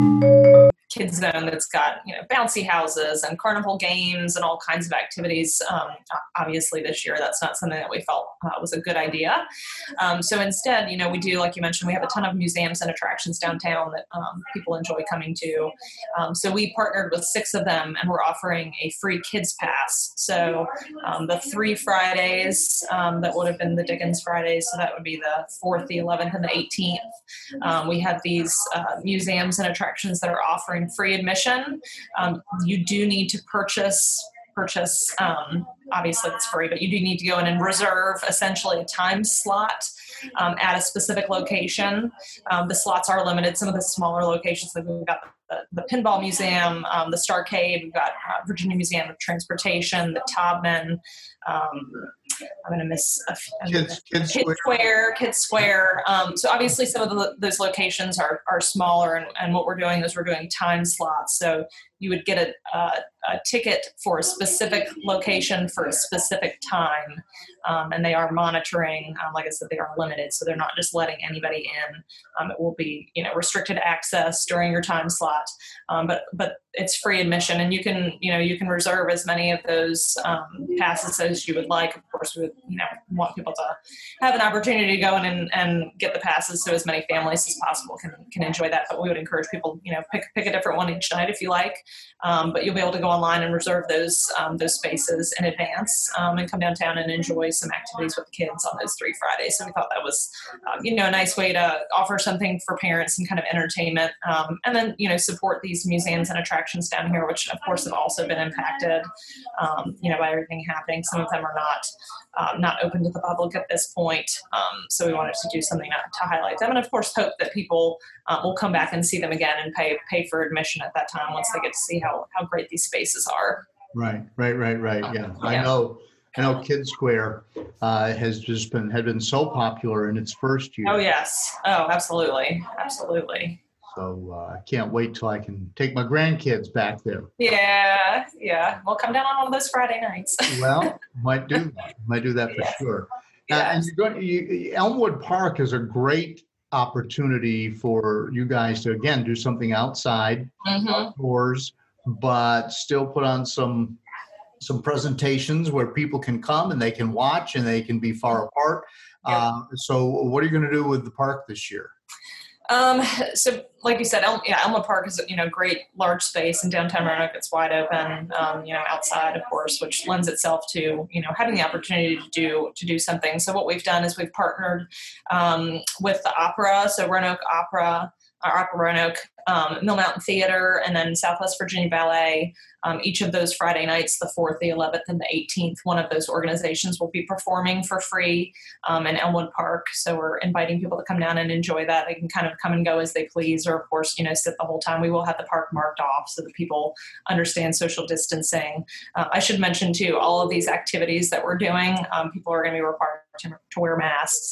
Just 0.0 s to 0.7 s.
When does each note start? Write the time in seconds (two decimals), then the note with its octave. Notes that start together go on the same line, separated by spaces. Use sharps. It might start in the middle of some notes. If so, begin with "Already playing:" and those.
Already playing: B2 G#3 D4
0.22 C#5
0.44 C#5
0.54 B2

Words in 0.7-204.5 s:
kids zone that's got you know bouncy houses and carnival games and all kinds of activities. Um, obviously, this year that's not something that we felt uh, was a good idea. Um, so instead, you know, we do like you mentioned, we have a ton of museums and attractions downtown that um, people enjoy coming to. Um, so we partnered with six of them, and we're offering a free kids pass. So um, the three Fridays that would have been the Dickens Fridays, so that would be the 4th, the 11th, and the 18th. Um, we have these uh, museums and attractions that are offering free admission. Um, you do need to purchase purchase um, obviously it's free but you do need to go in and reserve essentially a time slot um, at a specific location um, the slots are limited some of the smaller locations like we've got the, the pinball museum um, the starcade we've got uh, virginia museum of transportation the Taubman um, i'm going to miss a few Kids kids Kids Square, Kids Square. Um, so obviously, some of the, those locations are, are smaller, and, and what we're doing is we're doing time slots. So you would get a, a, a ticket for a specific location for a specific time, um, and they are monitoring. Um, like I said, they are limited, so they're not just letting anybody in. Um, it will be you know restricted access during your time slot, um, but but it's free admission, and you can you know you can reserve as many of those um, passes as you would like. Of course, we would you know want people to have an opportunity to go in and, and get the passes so as many families as possible can, can enjoy that. But we would encourage people, you know, pick, pick a different one each night if you like. Um, but you'll be able to go online and reserve those um, those spaces in advance um, and come downtown and enjoy some activities with the kids on those three Fridays. So we thought that was, um, you know, a nice way to offer something for parents and kind of entertainment, um, and then you know support these museums and attractions down here, which of course have also been impacted, um, you know, by everything happening. Some of them are not not open to the public at this point, so we wanted to do something to, to, highlight them, and of course hope that people uh, will come back and see them again and pay pay for admission at that time once they get to see how how great these spaces are. Right, right, right, right. Yeah, yeah. I know. I know Kid Square uh, has just been had been so popular in its first year. Oh yes. Oh, absolutely, absolutely. So uh, I can't wait till I can take my grandkids back there. Yeah, yeah. We'll come down on one of those Friday nights. well, might do that. Might do that for sure. Uh, and you're going, you, Elmwood Park is a great opportunity for you guys to again do something outside, mm-hmm. outdoors but still put on some some presentations where people can come and they can watch and they can be far apart. Yep. Uh, so, what are you going to do with the park this year? Um, so, like you said, El- yeah, Elmwood Park is you know great large space in downtown Roanoke. It's wide open, um, you know, outside of course, which lends itself to you know having the opportunity to do to do something. So, what we've done is we've partnered um, with the opera, so Roanoke Opera our Opera Roanoke, um, Mill Mountain Theater, and then Southwest Virginia Ballet. Um, each of those Friday nights, the 4th, the 11th, and the 18th, one of those organizations will be performing for free um, in Elmwood Park. So we're inviting people to come down and enjoy that. They can kind of come and go as they please, or of course, you know, sit the whole time. We will have the park marked off so that people understand social distancing. Uh, I should mention too, all of these activities that we're doing, um, people are going to be required to, to, wear masks.